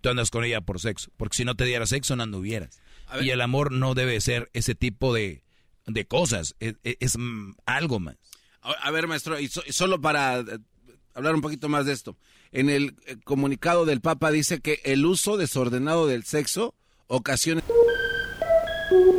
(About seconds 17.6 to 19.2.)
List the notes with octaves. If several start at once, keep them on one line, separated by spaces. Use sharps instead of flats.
A#4
G6
E5
G#6
F#4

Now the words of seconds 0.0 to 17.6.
tú andas con ella por sexo. Porque si no te diera sexo, no anduvieras. Y el amor no debe ser ese tipo de, de cosas, es, algo más. A, ver, maestro, y, so- y solo para eh, hablar un poquito más de esto. En el eh, comunicado del Papa dice que el uso desordenado del sexo ocasiona